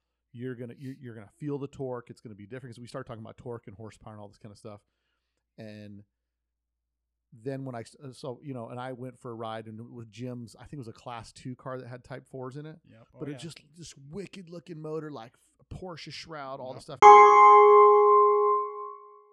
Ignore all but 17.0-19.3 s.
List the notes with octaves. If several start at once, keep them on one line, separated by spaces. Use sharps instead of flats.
G#4 C6 C#6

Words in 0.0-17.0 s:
you're gonna you're gonna feel the torque. It's gonna be different because we start talking about torque and horsepower and all this kind of stuff. And then when I uh, so you know, and I went for a ride and with Jim's, I think it was a Class Two car that had Type Fours in it, Yep. Oh, but yeah. it just this wicked looking motor, like Porsche shroud, all the Yep, stuff.